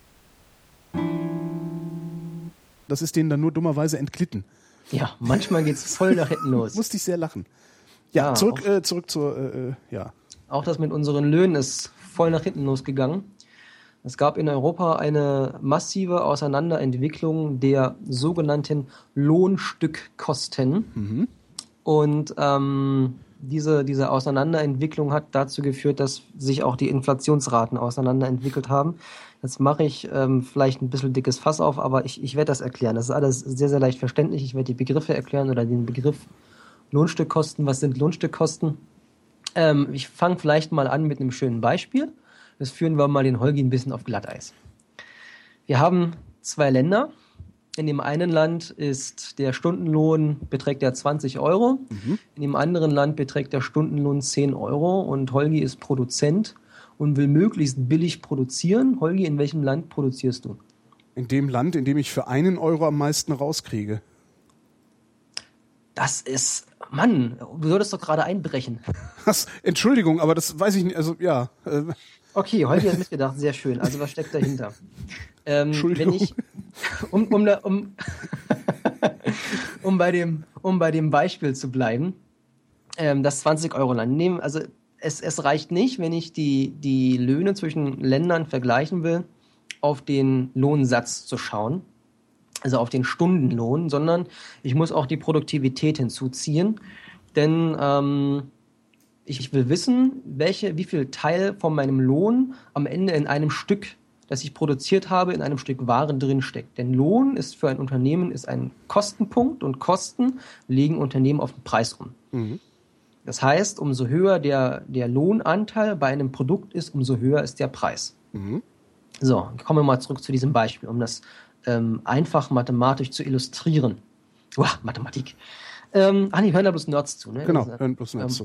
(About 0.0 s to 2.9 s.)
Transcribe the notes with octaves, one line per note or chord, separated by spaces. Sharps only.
E3 F3 D4 E4